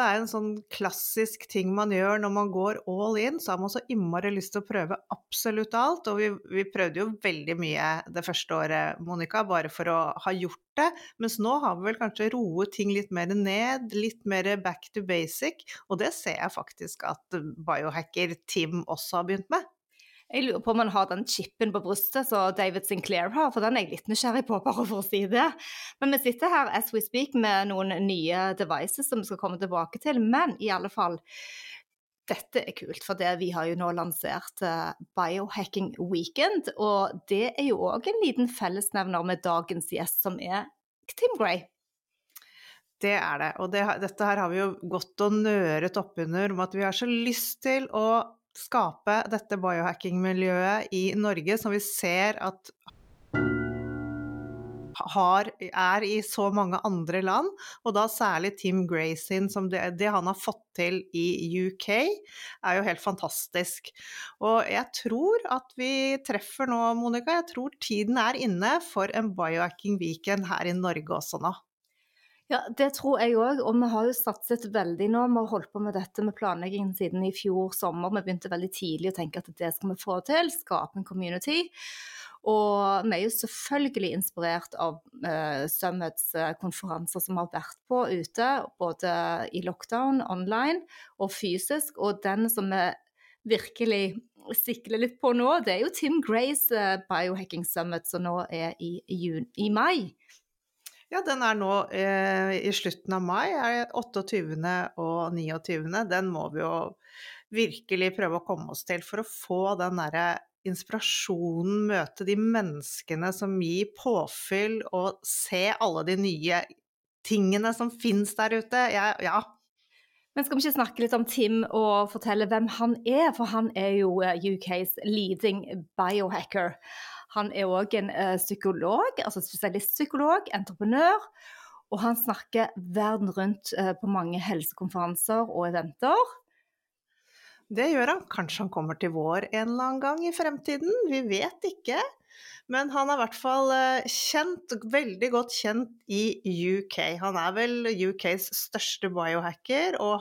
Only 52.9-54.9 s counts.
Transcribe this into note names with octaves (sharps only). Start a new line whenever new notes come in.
D2 A#2 F#4 F6 F#6 B6